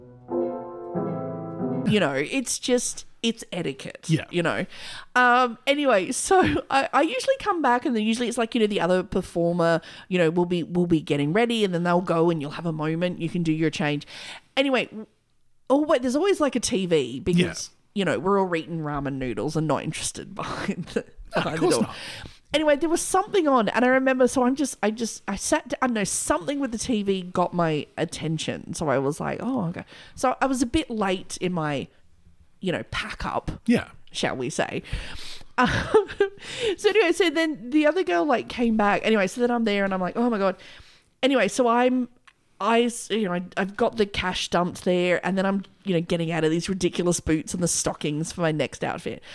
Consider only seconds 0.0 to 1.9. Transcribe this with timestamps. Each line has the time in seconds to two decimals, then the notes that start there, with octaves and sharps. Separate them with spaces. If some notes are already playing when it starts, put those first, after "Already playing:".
Already playing: B2 B4
0.28 B3 F4 A4 C5
0.94 A2 E3 G#3 C4 E4
1.59 C3 E3 B3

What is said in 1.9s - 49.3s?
You know, it's just it's etiquette. Yeah. You know. Um anyway, so I, I usually come back and then usually it's like, you know, the other performer, you know, will be will be getting ready and then they'll go and you'll have a moment, you can do your change. Anyway, oh wait, there's always like a TV because Yeah. you know we're all eating ramen noodles and not interested behind the, behind the course door. not. Anyway, there was something on, and I remember. So I'm just, I just, I sat. I don't know something with the TV got my attention. So I was like, oh, okay. So I was a bit late in my, you know, pack up Yeah. shall we say. Um, so anyway, so then the other girl like came back. Anyway, so then I'm there and I'm like, oh my god. Anyway, so I'm, I you know I, I've got the cash dumped there, and then I'm you know getting out of these ridiculous boots and the stockings for my next outfit.